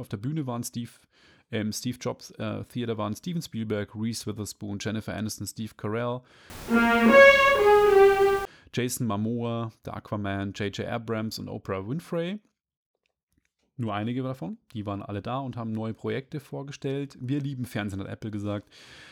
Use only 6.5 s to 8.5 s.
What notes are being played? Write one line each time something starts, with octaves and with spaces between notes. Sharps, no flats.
A#3
C#5
G#4
G4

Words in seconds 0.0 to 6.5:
Auf der Bühne waren Steve, ähm, Steve Jobs äh, Theater waren Steven Spielberg, Reese Witherspoon, Jennifer Aniston, Steve Carell,